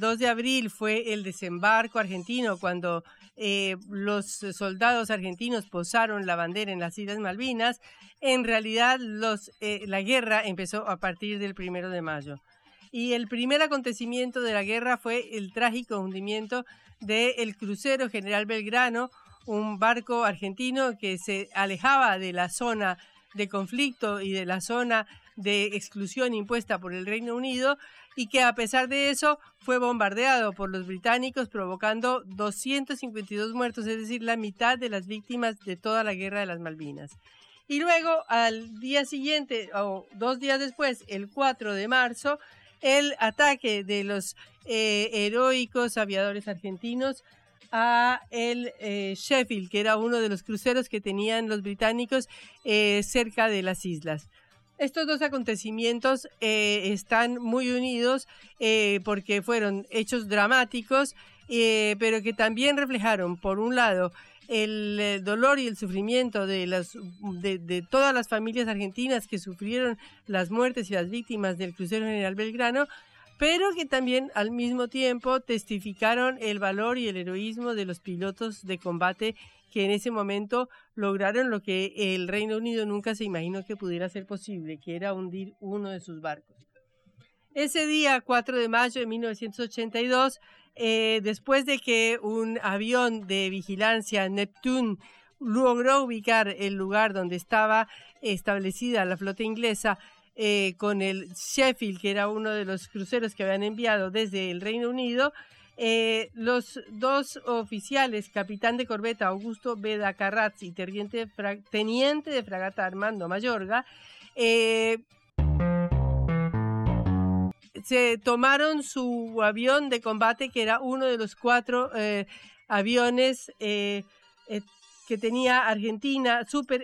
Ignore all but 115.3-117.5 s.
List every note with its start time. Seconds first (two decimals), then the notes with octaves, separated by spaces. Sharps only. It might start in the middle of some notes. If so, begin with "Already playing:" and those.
115.38 D2
115.60 F3
115.91 C2
116.28 E3
116.54 A2
116.86 A#1
117.06 F#2